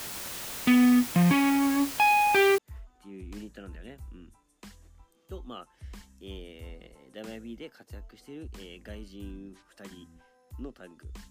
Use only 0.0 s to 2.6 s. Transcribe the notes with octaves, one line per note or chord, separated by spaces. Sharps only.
B3
F3
C#4
G#5
G4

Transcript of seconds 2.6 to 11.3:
っていうユニットなんだよね。うん。とまあ えー、WIB で活躍している、えー外人2人のタッグ